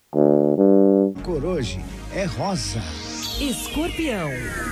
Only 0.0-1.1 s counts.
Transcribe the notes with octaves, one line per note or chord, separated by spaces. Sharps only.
D2
G2